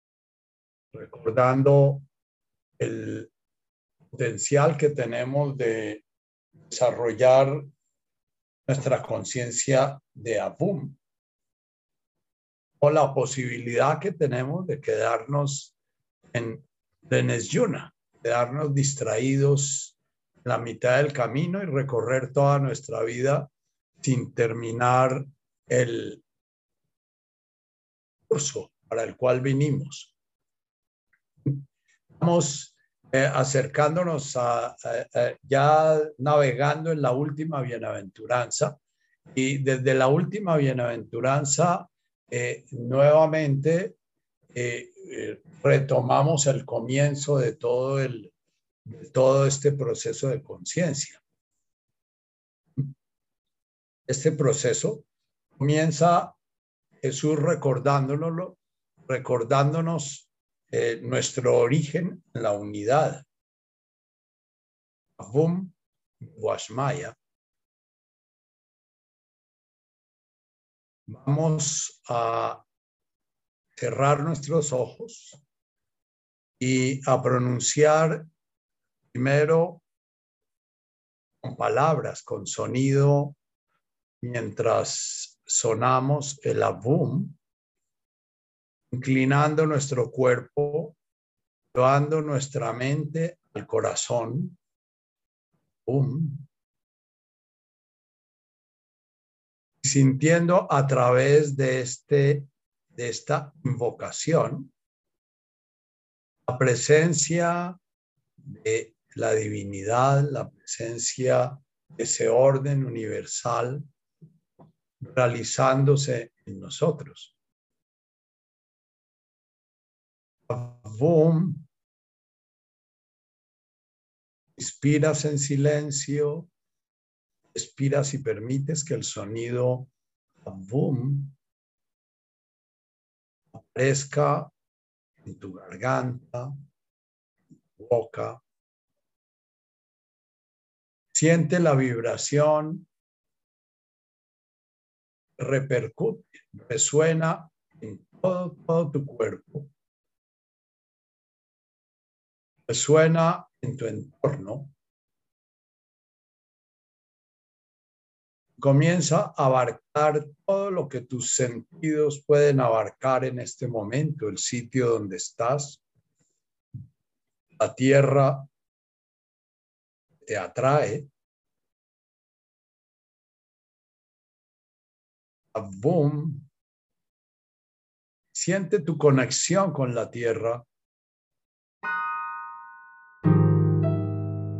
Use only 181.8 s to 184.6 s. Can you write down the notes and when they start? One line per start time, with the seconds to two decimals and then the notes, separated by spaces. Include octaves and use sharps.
181.83 A#5 C6 D#6 F#6
183.23 G#2 D#3 F3 D#4 G4
183.83 E5